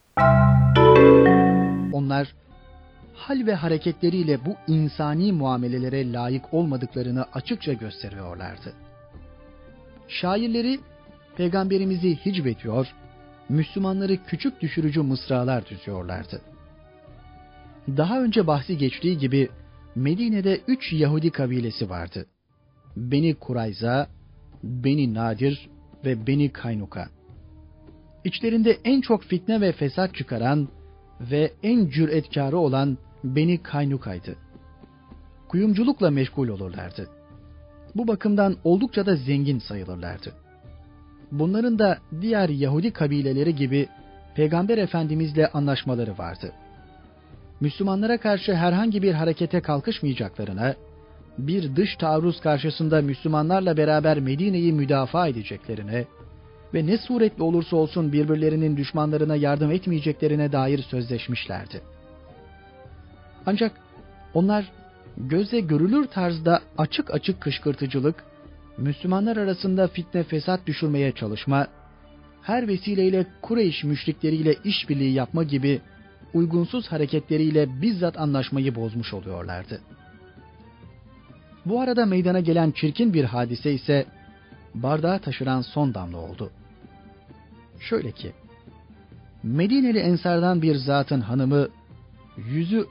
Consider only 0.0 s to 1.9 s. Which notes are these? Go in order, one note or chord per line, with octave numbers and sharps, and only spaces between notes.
D#2 C3 G3 E5 C6 F6
E4 F#4 A4 D5 A5 B5
C#4 G4 A4 B4 C5
F#3